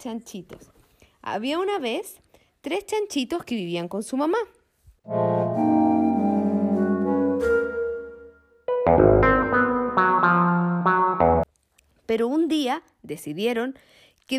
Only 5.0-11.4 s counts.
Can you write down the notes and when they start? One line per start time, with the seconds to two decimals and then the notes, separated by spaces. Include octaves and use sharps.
5.07 A#2 F3 G#3 A3
5.56 F#2 A#3 D#4 G5
6.15 G3 G#3
6.74 F#4
7.03 C#4 B4
7.41 D2 A#4
8.68 B4
8.87 E2
8.98 G#1
9.23 C4
9.53 B3
9.97 F#3
10.23 F3
10.86 F#3
11.20 E2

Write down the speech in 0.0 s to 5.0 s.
chanchitos. Había una vez tres chanchitos que vivían con su mamá,